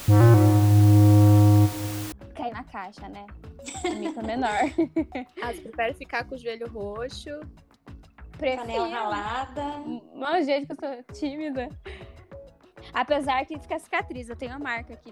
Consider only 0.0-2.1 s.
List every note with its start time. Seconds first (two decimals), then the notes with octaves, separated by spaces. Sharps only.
0.08 G#2
0.20 A#2
0.34 G#2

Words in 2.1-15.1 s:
Cair na caixa, né? Mito menor. Ah, você prefere ficar com o joelho roxo? Prefiro. Panela ralada. Mal jeito que eu sou tímida. Apesar que fica cicatriz, eu tenho a marca aqui.